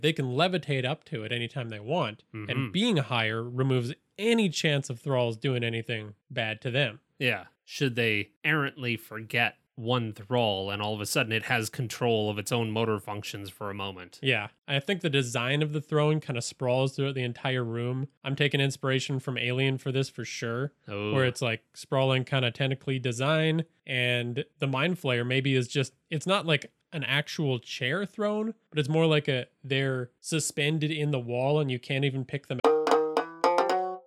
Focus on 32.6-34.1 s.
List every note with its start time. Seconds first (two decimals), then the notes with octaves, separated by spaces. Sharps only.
32.64 D#3
32.87 E3
32.91 D#3
33.17 E3
33.44 F3
33.58 G3
33.69 F#3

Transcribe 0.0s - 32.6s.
They can levitate up to it anytime they want. Mhm. And being higher removes any chance of thralls doing anything bad to them. Yeah. Should they errantly forget one thrall and all of a sudden it has control of its own motor functions for a moment? Yeah, I think the design of the throne kind of sprawls throughout the entire room. I'm taking inspiration from Alien for this for sure, Oh, where it's like sprawling kind of tentacly design. And the Mind Flayer maybe is just, it's not like an actual chair throne, but it's more like a they're suspended in the wall and you can't even pick them